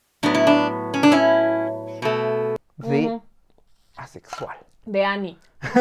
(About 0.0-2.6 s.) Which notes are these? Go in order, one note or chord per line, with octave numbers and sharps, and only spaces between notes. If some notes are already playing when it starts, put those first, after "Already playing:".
A2 F#3 B3 D4
E4
D4
C#4
D4
C#4 E4
B2 A3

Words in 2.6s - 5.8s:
Ujú. asexual, De Annie.